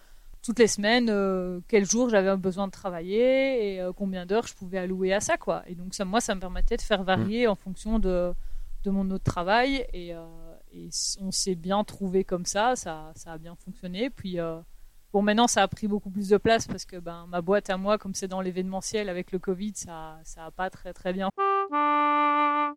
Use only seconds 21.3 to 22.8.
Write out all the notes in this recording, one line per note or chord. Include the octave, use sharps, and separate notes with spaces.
G4
D4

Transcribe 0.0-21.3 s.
toutes les semaines quel jour j'avais besoin de travailler et combien d'heures je pouvais allouer à ça quoi. Et donc ça, moi, ça me permettait de faire varier mmh. en fonction de, de mon autre travail et, et on s'est bien trouvé comme ça, ça, ça a bien fonctionné. Puis Bon, maintenant, ça a pris beaucoup plus de place parce que ben, ma boîte à moi, comme c'est dans l'événementiel avec le Covid, ça ça a pas très très bien